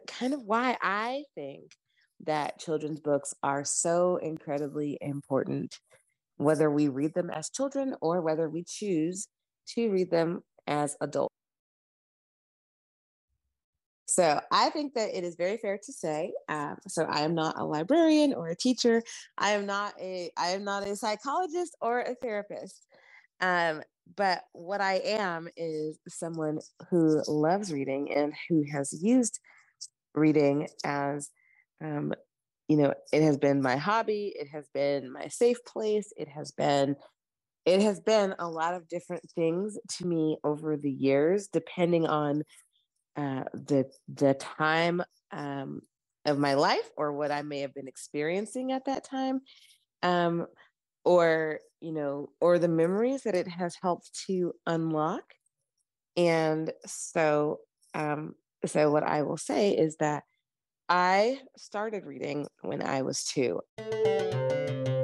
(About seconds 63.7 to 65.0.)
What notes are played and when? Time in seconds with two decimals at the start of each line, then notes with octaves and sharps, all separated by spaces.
63.78 A3
63.92 A3
64.05 G3
64.19 F#3
64.32 C3
64.50 D3
64.67 C3
64.86 C3